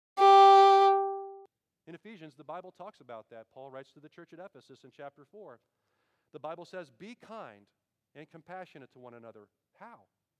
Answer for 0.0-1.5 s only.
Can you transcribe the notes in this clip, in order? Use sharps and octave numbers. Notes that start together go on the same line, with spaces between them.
G4